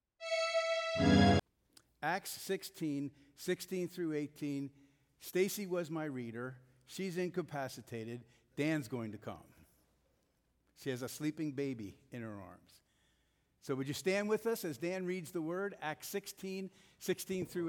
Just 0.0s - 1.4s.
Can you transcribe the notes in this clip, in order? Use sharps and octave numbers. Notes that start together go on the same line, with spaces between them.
E5 C#7
E5
E2 G2 C#3 F5 G#6